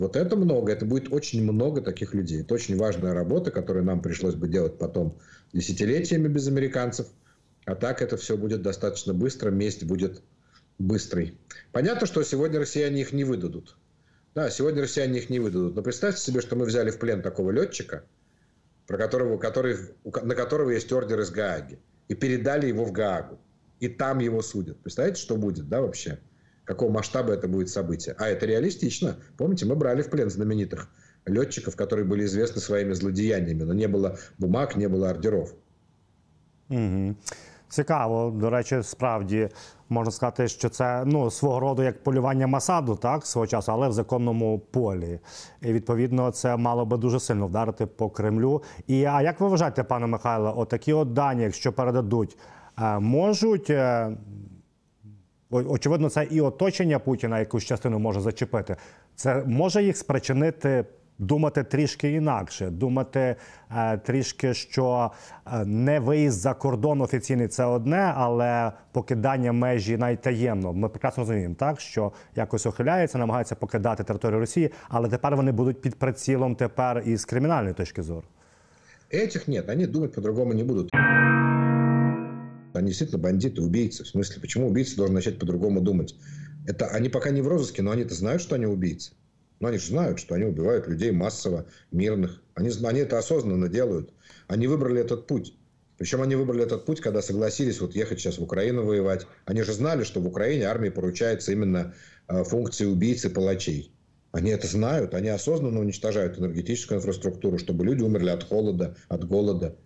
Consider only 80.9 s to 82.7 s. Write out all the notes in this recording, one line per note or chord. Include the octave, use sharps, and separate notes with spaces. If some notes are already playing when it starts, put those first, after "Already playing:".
C#3 E3 A#3 D#4 G6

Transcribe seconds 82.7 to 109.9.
Они действительно бандиты, убийцы. В смысле, почему убийца должен начать по-другому думать? Это они пока не в розыске, но они-то знают, что они убийцы. Но они же знают, что они убивают людей массово, мирных. Они, они это осознанно делают. Они выбрали этот путь. Причем они выбрали этот путь, когда согласились вот ехать сейчас в Украину воевать. Они же знали, что в Украине армии поручается именно э, функции убийцы палачей. Они это знают, они осознанно уничтожают энергетическую инфраструктуру, чтобы люди умерли от холода, от голода.